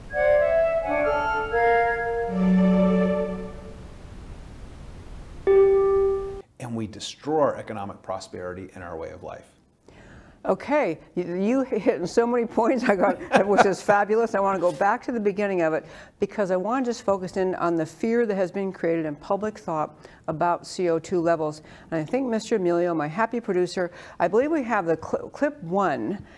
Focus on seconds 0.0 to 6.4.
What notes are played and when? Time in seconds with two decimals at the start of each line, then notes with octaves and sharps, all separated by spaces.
0.13 C5 D5 F#5 G#6
0.38 E5
0.84 D4 C#5 F#5 G#5
1.04 A4 F6
1.52 A#4 F5 G#6
2.25 F#3 A4 D5
5.47 G4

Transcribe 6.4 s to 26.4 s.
and we destroy our economic prosperity and our way of life. Okay, you, hit so many points I got, it was just fabulous. I want to go back to the beginning of it because I want to just focus in on the fear that has been created in public thought about CO2 levels. And I think Mr. Emilio, my happy producer, I believe we have the cl- clip one,